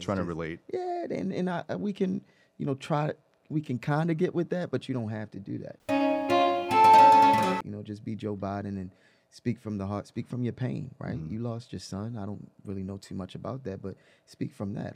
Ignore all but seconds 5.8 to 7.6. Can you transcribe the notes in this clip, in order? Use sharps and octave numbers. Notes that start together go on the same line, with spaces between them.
C#4 D#4
C#4 F4
C4 A4
C4
D#4
C#4
C#4
C#4
A3
F3
F#3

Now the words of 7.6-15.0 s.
You know, just be Joe Biden and speak from the heart. Speak from your pain, right? Mm-hmm. You lost your son. I don't really know too much about that, but speak from that.